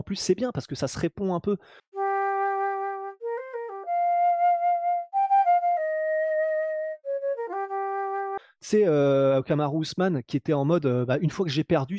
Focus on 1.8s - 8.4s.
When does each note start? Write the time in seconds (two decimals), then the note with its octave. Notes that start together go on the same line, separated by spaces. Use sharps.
1.94 G4
3.21 A#4
3.37 C5
3.53 A#4
3.69 G4
3.85 F5
5.13 G5
5.29 G5
5.45 F5
5.61 F5
5.77 D#5
7.04 C#5
7.20 C#5
7.36 A#4
7.48 F4
7.52 G4
7.68 G4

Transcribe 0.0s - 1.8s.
En plus, c'est bien parce que ça se répond un peu.